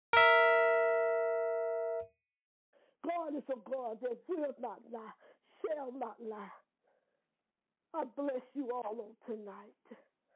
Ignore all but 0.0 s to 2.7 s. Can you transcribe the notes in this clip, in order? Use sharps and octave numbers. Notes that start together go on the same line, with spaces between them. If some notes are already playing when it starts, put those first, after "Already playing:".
A#4 E5